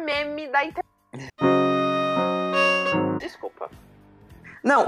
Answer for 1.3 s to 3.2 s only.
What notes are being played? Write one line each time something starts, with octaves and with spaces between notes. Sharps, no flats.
C#3 F#3 C#4 F#4 C5 D#5
F#3 C#4 F#4 C5
C#5
G#2 D#3 F#3 C4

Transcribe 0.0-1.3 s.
meme da internet.